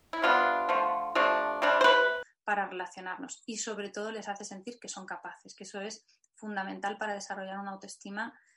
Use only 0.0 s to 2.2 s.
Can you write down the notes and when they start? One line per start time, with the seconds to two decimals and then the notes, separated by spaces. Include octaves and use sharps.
0.13 E4
0.22 C3 G3 B3 D4 F4
0.69 D3 F3 A3
1.15 C3 F3 A3 D4
1.62 C3 G3 D4
1.81 C5
1.84 B4